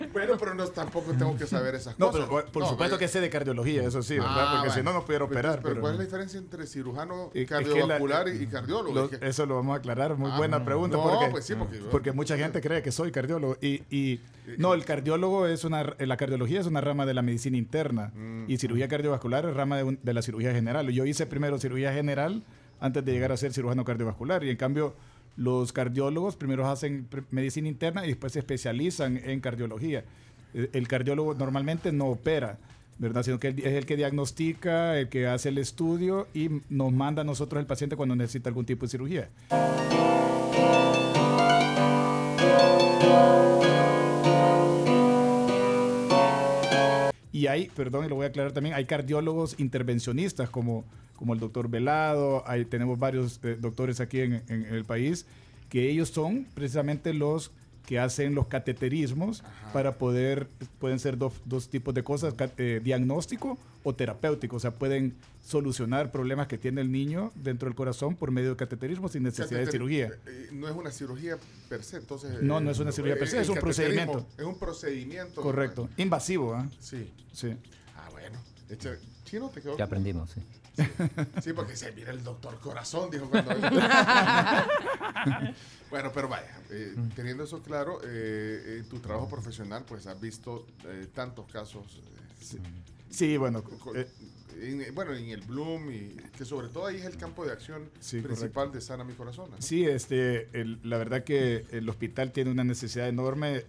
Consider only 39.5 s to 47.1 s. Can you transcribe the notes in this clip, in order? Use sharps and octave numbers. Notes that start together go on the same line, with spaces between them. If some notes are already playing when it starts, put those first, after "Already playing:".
Already playing: C3 D#3 G3 A#3 G#5
A#5
C3 E3 G3 A#3 A5
C3 E3 G3 A#3 A#5
A5
A5
D3 G3 B3 A#5
F5
F#5
G5
D3 G3 B3
C#3 F3 G#3 B3 G#5
A5
A5
C#3 F3 G#3 B3 G#5
D3 F3 G#3 B3 G#5
D3 F3 G#3 B3 A#5
B2 G3 B3
B2 G3 B3
C#3 F#3 A3 A5
G5
C#3 F#3 A3 G#5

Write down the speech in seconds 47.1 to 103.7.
Y hay, perdón, y lo voy a aclarar también, hay cardiólogos intervencionistas como, como el doctor Velado, hay, tenemos varios eh, doctores aquí en, en el país, que ellos son precisamente los que hacen los cateterismos para poder, pueden ser dos, dos tipos de cosas, eh, diagnóstico o terapéutico, o sea, pueden solucionar problemas que tiene el niño dentro del corazón por medio de cateterismo sin necesidad de cirugía. eh, No es una cirugía per se, entonces. No, eh, no es una cirugía per se, es un procedimiento. Es un procedimiento. Correcto. Invasivo, ¿ah? Sí. Sí. Ah, bueno. De hecho, te quedó. Ya aprendimos, sí. Sí, porque se mira el doctor corazón, dijo cuando. bueno, pero vaya, eh, teniendo eso claro, eh, en tu trabajo profesional, pues has visto eh, tantos casos. eh, Sí, bueno, eh, en- bueno, en el Bloom, y que sobre todo ahí es el campo de acción Sí, principal de Sana Mi Corazón. ¿no? Sí, este, el- la verdad que el hospital tiene una necesidad enorme.